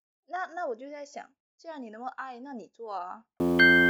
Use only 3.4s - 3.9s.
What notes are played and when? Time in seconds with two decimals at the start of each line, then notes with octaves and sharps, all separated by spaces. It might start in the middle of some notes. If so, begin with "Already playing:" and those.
Already playing: F2
3.59 G6 C7 G7